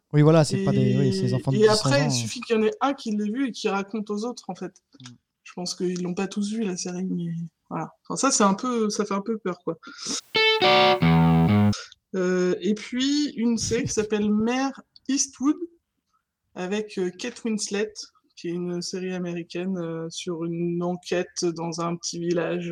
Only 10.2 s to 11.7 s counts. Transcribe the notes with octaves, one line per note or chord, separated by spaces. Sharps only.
A4
F#4 D5
E2
G#2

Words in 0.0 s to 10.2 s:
Oui, voilà, c'est Et, pas des oui, des enfants de et 10 après, ans. il suffit qu'il y en ait un qui l'ait vu et qui raconte aux autres, en fait. Mm. Je pense qu'ils l'ont pas tous vu la série, mais voilà. Enfin, ça, c'est un peu, ça fait un peu peur, quoi.